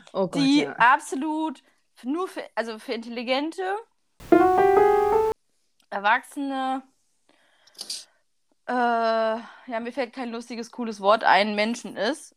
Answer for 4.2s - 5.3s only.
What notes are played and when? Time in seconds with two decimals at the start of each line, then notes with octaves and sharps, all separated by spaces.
4.32 F4
4.40 F#4
4.58 G4
4.77 G#4
5.12 A4